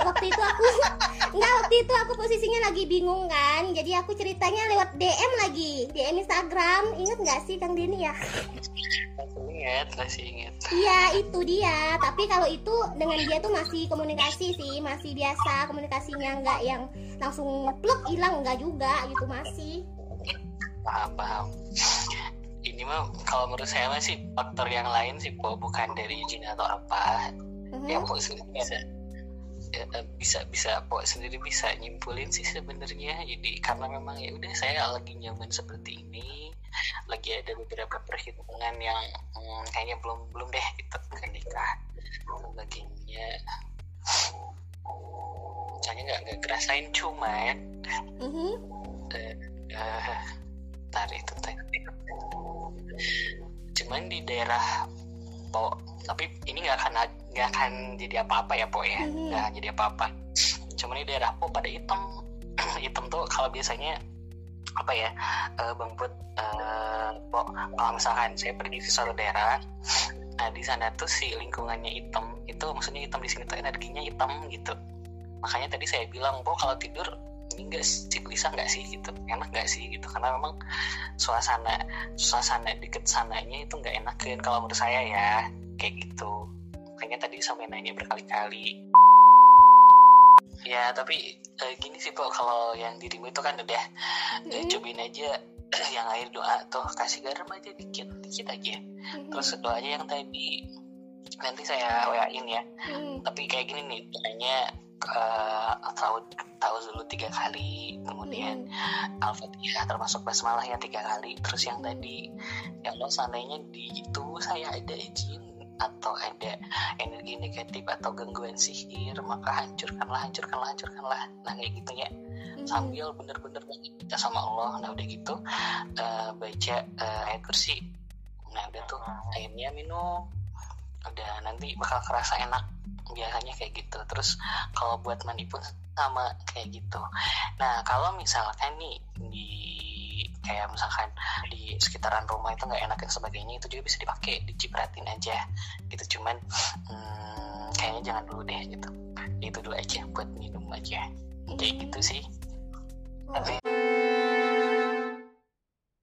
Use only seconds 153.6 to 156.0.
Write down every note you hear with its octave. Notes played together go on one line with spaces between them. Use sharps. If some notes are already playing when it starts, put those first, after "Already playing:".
B3 C4 A4